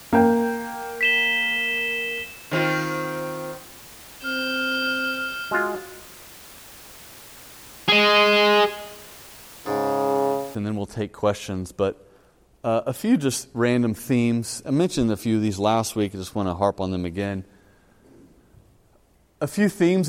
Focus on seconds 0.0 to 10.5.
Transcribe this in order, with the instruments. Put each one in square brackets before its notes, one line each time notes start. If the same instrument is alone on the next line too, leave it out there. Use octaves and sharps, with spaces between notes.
[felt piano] A#3 G5
[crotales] B6 E7 G7
[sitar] D#3 C4 F4
[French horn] C4 [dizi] F6 [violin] G6 E7
[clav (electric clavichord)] G#3 F4 [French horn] F#4
[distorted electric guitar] G#4 D#5
[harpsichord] G#2 [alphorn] C#3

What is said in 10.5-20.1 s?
and then we'll take questions, but uh, a few just random themes. I mentioned a few of these last week, I just want to harp on them again. A few themes